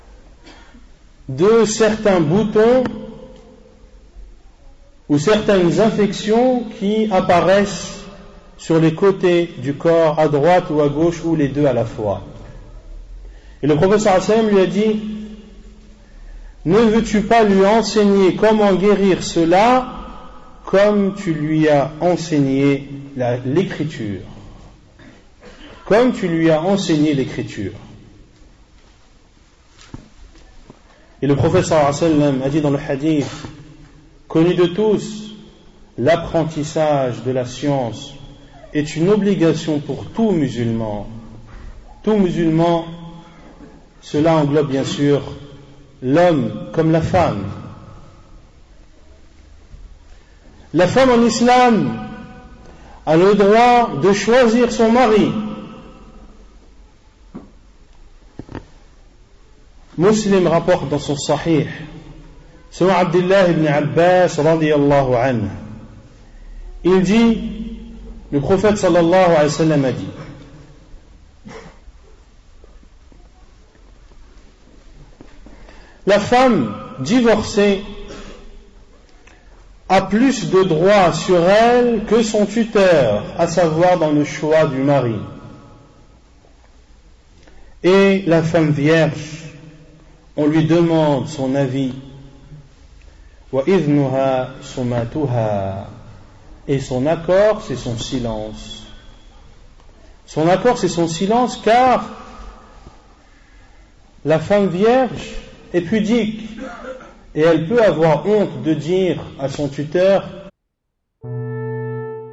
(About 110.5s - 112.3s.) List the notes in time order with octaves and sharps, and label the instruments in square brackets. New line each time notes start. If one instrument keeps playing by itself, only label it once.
[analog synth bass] B2 [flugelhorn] A4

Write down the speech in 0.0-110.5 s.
de certains boutons ou certaines infections qui apparaissent sur les côtés du corps, à droite ou à gauche, ou les deux à la fois. Et le professeur Hassan lui a dit, ne veux-tu pas lui enseigner comment guérir cela comme tu lui as enseigné l'écriture? Comme tu lui as enseigné l'écriture. Et le professeur a dit dans le hadith, connu de tous, l'apprentissage de la science est une obligation pour tout musulman. Tout musulman, cela englobe bien sûr l'homme comme la femme. La femme en islam a le droit de choisir son mari. Muslim rapporte dans son sahih, selon Abdullah ibn Abbas radiallahu anhu, il dit le prophète sallallahu alayhi wa sallam a dit La femme divorcée a plus de droits sur elle que son tuteur, à savoir dans le choix du mari. Et la femme vierge, on lui demande son avis. Et son accord, c'est son silence. Son accord, c'est son silence, car la femme vierge est pudique et elle peut avoir honte de dire à son tuteur